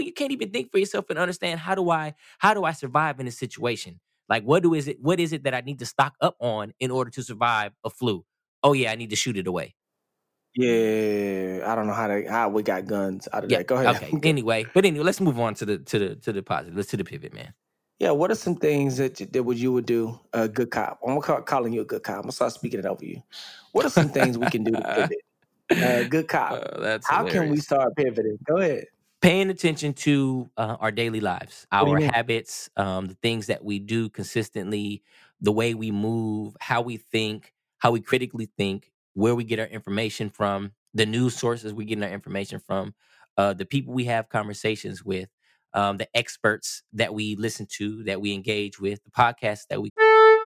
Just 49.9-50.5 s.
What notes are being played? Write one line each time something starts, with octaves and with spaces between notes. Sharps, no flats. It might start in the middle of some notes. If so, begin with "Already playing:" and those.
A4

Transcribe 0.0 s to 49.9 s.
You can't even think for yourself and understand how do I how do I survive in this situation? Like what do is it what is it that I need to stock up on in order to survive a flu? Oh yeah, I need to shoot it away. Yeah, I don't know how to how we got guns out of Yeah. that. Go ahead. Okay. Anyway, but anyway, let's move on to the to the to the positive. Let's to the pivot, man. Yeah, what are some things that you, that would you would do a good cop? I'm gonna call, calling you a good cop. I'm gonna start speaking it over you. What are some things we can do to pivot? Uh, good cop. Uh, that's How can we start pivoting? Go ahead. paying attention to uh, our daily lives, What do you our habits, um, the things that we do consistently, the way we move, how we think, how we critically think, where we get our information from, the news sources we get our information from, uh, the people we have conversations with, um, the experts that we listen to, that we engage with, the podcasts that we